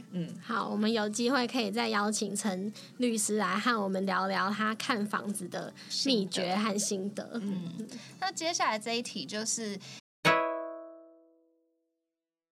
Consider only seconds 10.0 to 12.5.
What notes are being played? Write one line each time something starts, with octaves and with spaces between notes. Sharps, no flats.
E4 B4 C#5 D#5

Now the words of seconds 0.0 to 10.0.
嗯，好，我们有机会可以再邀请陈律师来和我们聊聊他看房子的秘诀和心得。嗯，那接下来这一题就是，